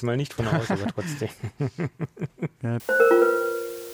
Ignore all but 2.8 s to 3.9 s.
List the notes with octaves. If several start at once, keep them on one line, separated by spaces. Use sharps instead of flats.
C5
A#4
F4
B4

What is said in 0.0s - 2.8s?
mal nicht von aus, aber trotzdem. ja,